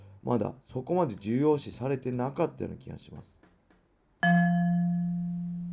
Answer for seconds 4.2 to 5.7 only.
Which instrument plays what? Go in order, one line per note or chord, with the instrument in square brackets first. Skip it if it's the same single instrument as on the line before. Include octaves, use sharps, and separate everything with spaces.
[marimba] F3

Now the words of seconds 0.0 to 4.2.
まだそこまで重要視されてなかったような気がします。